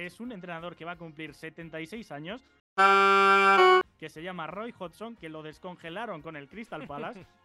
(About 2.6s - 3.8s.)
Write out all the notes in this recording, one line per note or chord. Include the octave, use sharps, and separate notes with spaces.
G3
F#4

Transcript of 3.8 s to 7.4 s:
que se llama Roy Hodgson, que lo descongelaron con el Crystal Palace